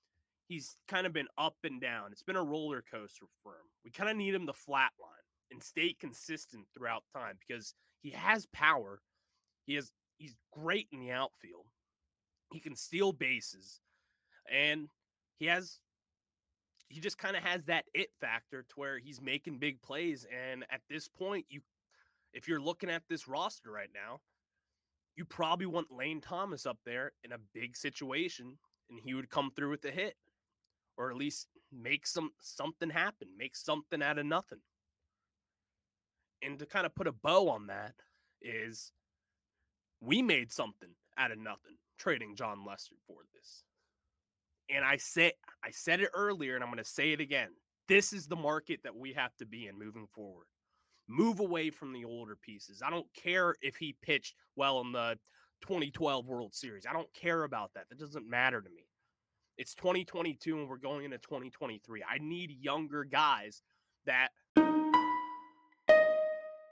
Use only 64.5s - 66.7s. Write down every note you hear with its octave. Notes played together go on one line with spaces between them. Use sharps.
D#4
B5
D#5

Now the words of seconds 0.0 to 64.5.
he's kind of been up and down. It's been a roller coaster for him. We kind of need him to flatline and stay consistent throughout time because he has power. He has he's great in the outfield. He can steal bases, and he has he just kind of has that it factor to where he's making big plays. And at this point, you if you're looking at this roster right now, you probably want Lane Thomas up there in a big situation and he would come through with a hit or at least make some something happen, make something out of nothing. And to kind of put a bow on that is we made something out of nothing trading Jon Lester for this. And I said I said it earlier and I'm going to say it again. This is the market that we have to be in moving forward move away from the older pieces. I don't care if he pitched well in the 2012 World Series. I don't care about that. That doesn't matter to me. It's 2022 and we're going into 2023. I need younger guys that